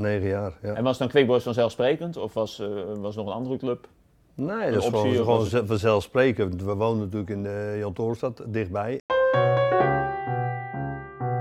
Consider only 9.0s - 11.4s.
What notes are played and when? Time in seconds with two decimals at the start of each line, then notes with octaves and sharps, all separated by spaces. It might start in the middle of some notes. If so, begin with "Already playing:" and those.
9.10 C5
9.33 B2 C#5
9.57 C#5
9.72 F#4
9.80 C#2 G4
10.27 B2
10.73 C#2
11.20 B2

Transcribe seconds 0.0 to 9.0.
Negen jaar, ja. En was dan Quickboys vanzelfsprekend? Of was, uh, was nog een andere club? Nee, dat is gewoon, gewoon vanzelfsprekend. We woonden natuurlijk in Jan Torenstad dichtbij.